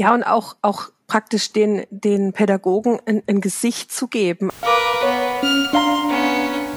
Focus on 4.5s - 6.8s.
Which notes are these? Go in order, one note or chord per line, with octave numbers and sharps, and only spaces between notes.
A#4 B4 F5 D6
B3 C#5
C#4 F6
D4 F5 A#5 C6
B3 C#4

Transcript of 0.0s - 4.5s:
Ja, und auch, auch praktisch den, den Pädagogen ein, ein Gesicht zu geben.